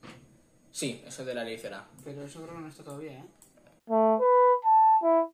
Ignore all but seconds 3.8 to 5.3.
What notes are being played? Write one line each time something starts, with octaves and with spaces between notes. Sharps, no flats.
A3
B4
A5
E4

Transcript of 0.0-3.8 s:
Sí, eso es de la ley CELA. Pero eso creo que no está todavía, ¿eh?